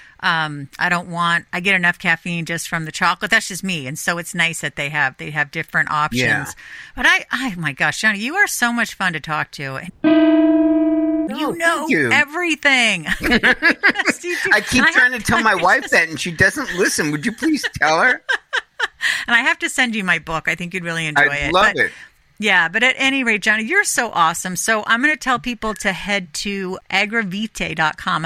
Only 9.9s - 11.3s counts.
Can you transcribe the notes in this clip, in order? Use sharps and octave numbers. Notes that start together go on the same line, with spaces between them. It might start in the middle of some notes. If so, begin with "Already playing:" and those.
D#4 E4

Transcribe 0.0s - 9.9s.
Um, I don't want, I get enough caffeine just from the chocolate. That's just me. And so it's nice that they have, they have different options. Yeah. But I, oh my gosh, Jonny, you are so much fun to talk to and